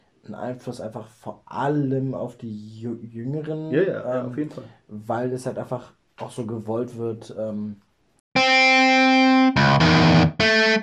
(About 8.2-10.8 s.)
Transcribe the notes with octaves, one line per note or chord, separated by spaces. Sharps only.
C4
C#2
E2 D#3
A3